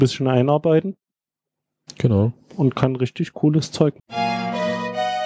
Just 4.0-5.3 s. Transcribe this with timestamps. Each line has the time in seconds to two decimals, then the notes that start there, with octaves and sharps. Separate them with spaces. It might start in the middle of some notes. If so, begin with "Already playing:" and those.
4.12 A#2 F#3 A#3 F5 G#5
4.53 B4 D#5
4.94 D#5 F#5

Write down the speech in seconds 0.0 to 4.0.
bisschen einarbeiten Genau. und kann richtig cooles Zeug